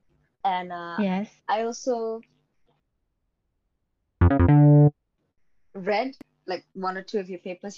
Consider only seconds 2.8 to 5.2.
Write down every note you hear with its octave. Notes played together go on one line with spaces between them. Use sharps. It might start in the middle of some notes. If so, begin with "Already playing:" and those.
F2
C#3
F2
D3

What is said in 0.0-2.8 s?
and uh, Yes. I also